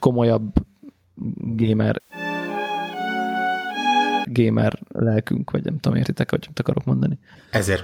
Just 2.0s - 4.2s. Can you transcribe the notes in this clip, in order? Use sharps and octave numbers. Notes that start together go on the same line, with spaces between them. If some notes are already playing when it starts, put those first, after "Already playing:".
F3 G#3 D4 A5
G#5
F#3 A3 C#4 F#5
F#5
G#3 B3 D4 G#5